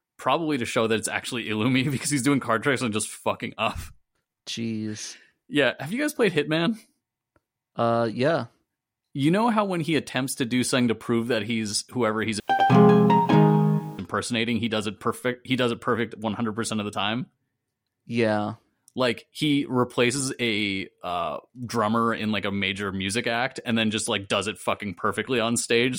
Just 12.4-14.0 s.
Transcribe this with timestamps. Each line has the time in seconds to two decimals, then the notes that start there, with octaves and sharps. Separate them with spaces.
12.49 G5
12.60 G5
12.70 C3 F3 G#3 G#5
12.89 G#5
13.10 A#5
13.29 D#3 G#3 C4 D#4 G#5